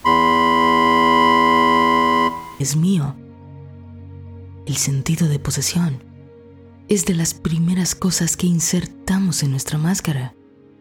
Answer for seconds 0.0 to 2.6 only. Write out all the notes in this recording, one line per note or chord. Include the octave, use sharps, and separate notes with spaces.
E2 B5 C6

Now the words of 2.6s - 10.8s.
es mío. El sentido de posesión es de las primeras cosas que insertamos en nuestra máscara.